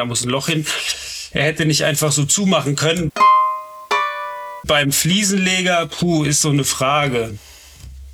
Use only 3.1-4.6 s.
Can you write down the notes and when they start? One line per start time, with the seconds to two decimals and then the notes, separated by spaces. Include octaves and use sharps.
3.16 D#5 C6
3.91 B4 D5 C#6 D6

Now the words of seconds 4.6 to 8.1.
Beim Fliesenleger, puh, ist so eine Frage.